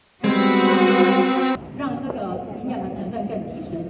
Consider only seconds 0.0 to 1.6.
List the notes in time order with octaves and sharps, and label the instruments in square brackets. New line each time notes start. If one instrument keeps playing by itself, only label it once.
[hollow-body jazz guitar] G3 G#3 [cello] B3 F#4 [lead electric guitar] C4